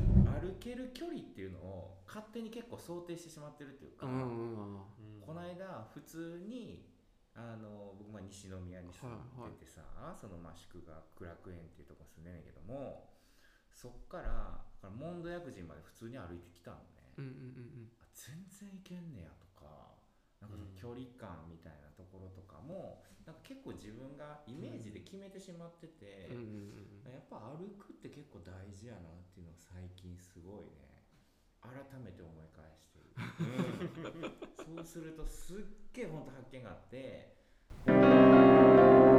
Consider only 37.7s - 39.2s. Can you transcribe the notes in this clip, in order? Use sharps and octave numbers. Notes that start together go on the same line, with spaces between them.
C3 D#3 G3
C#4
C4 D#4
C#4 F4
C4 D#4
C#4 F4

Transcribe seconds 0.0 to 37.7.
歩ける距離っていうのを勝手に結構想定してしまってるっていうか、うんうんうん。この間普通にあの僕まあ西宮に住んでてさ、そのまあ宿学苦楽園っていうとこ住んでんねんけどもそっからだからモンド薬人まで普通に歩いてきたのね、うんうんうんあ全然いけんねやとかなんかその距離感みたいなところとかも、なんか結構自分がイメージで決めてしまってて、うんうんうんうん。やっぱ歩くって結構大事やなっていうのを最近すごいね。改めて思い返している、う んそうするとすっげえ本当発見があって